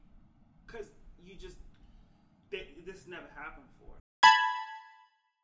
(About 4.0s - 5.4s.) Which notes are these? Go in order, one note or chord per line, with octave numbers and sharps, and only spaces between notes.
A5 B5 G#6